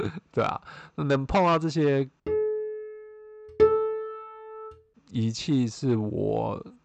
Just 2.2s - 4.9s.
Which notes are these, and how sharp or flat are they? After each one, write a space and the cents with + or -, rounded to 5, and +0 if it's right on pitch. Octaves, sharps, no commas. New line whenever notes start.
A4 -45
A4 -10